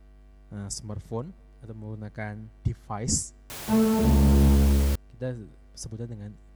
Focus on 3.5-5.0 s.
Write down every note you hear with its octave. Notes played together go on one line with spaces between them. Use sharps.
A3
C#2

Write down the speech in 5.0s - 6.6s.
Kita sebutnya dengan